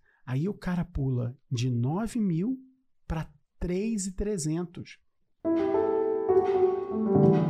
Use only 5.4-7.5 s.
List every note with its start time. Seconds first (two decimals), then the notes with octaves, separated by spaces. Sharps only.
5.45 E4
5.59 G4
5.74 A4
6.29 F#4
6.33 G4
6.54 F#4
6.91 A3
7.06 G3
7.15 D3
7.21 E3